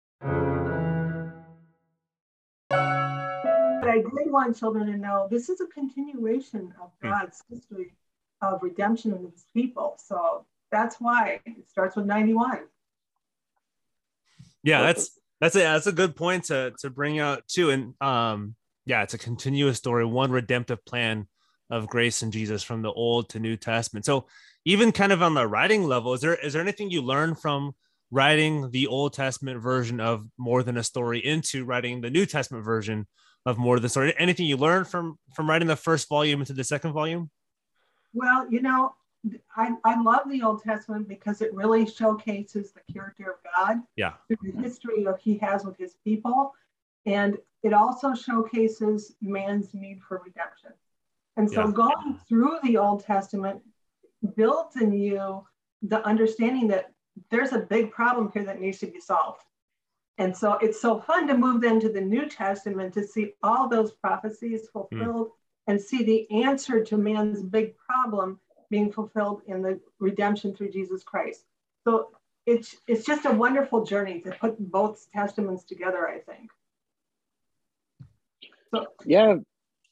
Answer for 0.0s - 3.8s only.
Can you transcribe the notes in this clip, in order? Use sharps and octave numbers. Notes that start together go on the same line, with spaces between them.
F2 C#3
E3
C#3 C#5 F#5 E6
C4 E5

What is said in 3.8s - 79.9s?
But I did want children to know this is a continuation of Hmm. God's history of redemption of his people. So that's why it starts with 91. yeah that's that's a that's a good point to to bring out too and um yeah it's a continuous story one redemptive plan of grace and jesus from the old to new testament so even kind of on the writing level is there is there anything you learn from writing the old testament version of more than a story into writing the new testament version of more than a story anything you learned from from writing the first volume into the second volume Well, you know, I, I love the Old Testament because it really showcases the character of God, yeah, the history of He has with His people, and it also showcases man's need for redemption. And so, Yeah. going through the Old Testament builds in you the understanding that there's a big problem here that needs to be solved. And so, it's so fun to move then to the New Testament to see all those prophecies fulfilled and see the answer to man's big problem being fulfilled in the redemption through Jesus Christ. So, it's, it's just a wonderful journey to put both testaments together, I think. Yeah.